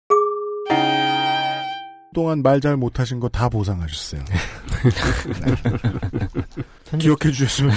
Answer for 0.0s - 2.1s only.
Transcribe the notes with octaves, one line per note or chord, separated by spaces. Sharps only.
G#4 D6
C#3 D#4 E4 F#5 G5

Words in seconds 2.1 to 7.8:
동안 말잘 못하신 거다 보상하셨어요. 네. 기억해 주셨으면